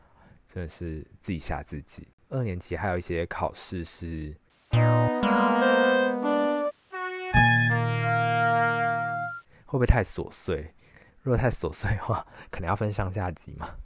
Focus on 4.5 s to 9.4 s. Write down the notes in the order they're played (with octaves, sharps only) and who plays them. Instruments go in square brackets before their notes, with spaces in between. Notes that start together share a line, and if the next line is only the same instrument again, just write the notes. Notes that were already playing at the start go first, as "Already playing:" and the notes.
[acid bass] A#2 [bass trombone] B3 [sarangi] D#4
[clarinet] G3 [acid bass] G#3 [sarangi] A#3
[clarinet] C5
[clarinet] D4 [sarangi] D5
[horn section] F#4
[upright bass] A#2 D#3 [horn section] G#5 [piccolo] A6
[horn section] A#3
[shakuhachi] F5 [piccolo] F6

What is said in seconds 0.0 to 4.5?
真的是自己吓自己。二年级还有一些考试是